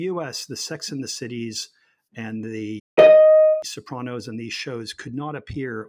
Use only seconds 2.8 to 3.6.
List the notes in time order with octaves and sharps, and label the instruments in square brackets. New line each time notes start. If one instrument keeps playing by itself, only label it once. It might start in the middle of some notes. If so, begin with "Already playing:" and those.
[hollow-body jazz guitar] D#5